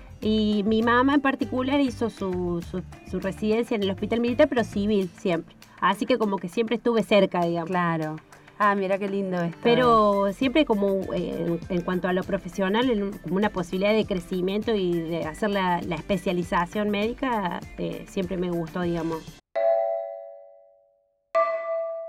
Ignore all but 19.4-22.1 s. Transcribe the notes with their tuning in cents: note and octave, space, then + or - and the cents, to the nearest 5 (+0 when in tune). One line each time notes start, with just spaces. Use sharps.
C#5 +35 E5 +15 G5 +0
E5 +0 D6 +0